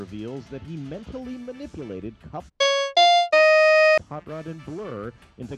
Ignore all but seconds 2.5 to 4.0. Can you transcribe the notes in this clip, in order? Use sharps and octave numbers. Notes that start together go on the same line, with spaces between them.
C#5
F5
D#5